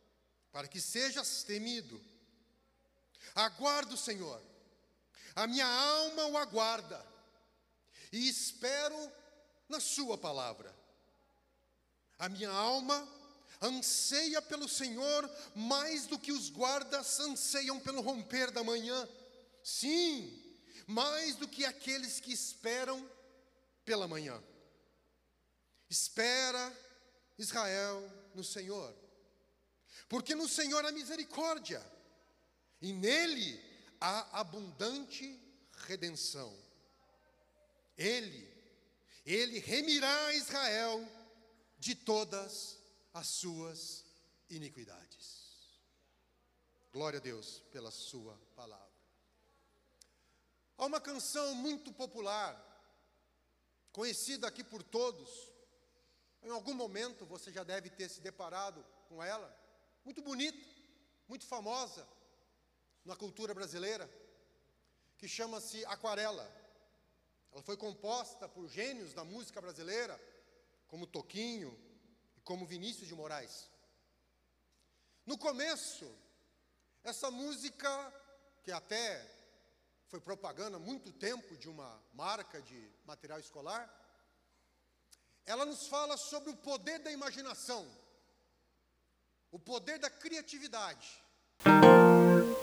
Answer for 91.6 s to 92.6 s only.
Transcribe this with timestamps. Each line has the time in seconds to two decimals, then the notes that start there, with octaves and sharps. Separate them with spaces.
91.66 D#3 G3 A#4
91.83 F3 A#3 C5 D5 G5 C#6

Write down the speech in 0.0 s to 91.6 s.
para que sejas temido. Aguardo, Senhor, a minha alma o aguarda, e espero na Sua palavra. A minha alma anseia pelo Senhor mais do que os guardas anseiam pelo romper da manhã. Sim, mais do que aqueles que esperam pela manhã. Espera, Israel, no Senhor, porque no Senhor há misericórdia, e nele há abundante redenção. Ele, ele remirá Israel de todas as suas iniquidades. Glória a Deus pela Sua palavra. Há uma canção muito popular, conhecida aqui por todos, em algum momento você já deve ter se deparado com ela, muito bonita, muito famosa na cultura brasileira, que chama-se Aquarela. Ela foi composta por gênios da música brasileira, como Toquinho, como Vinícius de Moraes. No começo, essa música, que até foi propaganda há muito tempo de uma marca de material escolar, ela nos fala sobre o poder da imaginação, o poder da criatividade.